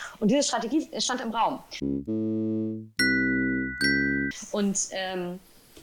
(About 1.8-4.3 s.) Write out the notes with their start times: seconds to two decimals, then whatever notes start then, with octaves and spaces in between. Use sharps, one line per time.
1.82 C#2
2.08 A2
2.99 C2 F#6 B6
3.81 C#2 G6 B6